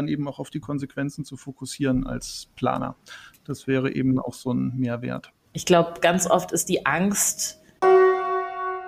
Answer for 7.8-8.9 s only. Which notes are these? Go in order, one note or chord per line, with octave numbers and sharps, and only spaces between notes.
F#4 F5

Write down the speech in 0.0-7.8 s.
dann eben auch auf die Konsequenzen zu fokussieren als Planer. Das wäre eben auch so ein Mehrwert. Ich glaube, ganz oft ist die Angst